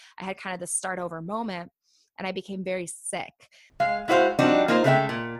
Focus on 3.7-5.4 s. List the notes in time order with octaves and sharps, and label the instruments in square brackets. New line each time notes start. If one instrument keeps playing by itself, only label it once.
[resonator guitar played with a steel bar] G#3 F5
G#3 E4 F#4 C5 F5
F3 G3 C4 D4 D#4 F#4
A#3 D#4 F4 A#4 C5
C#3 G#3 A3 G#4 E5 G5
A#2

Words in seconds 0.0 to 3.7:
I had kind of this start over moment and I became very sick.